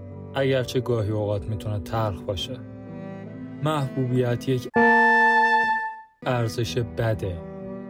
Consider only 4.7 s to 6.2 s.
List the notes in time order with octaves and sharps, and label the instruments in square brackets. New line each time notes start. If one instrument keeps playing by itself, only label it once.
[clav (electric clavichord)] A#3 [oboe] A5